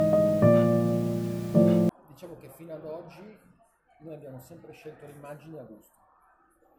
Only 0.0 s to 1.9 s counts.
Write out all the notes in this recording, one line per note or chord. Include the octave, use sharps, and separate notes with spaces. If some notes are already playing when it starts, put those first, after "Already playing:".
Already playing: G#2 E3 D#5
D#5
A#2 F3 D5
A2 F3 D5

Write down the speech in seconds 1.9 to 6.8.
diciamo che fino ad oggi noi abbiamo sempre scelto le immagini a gusto.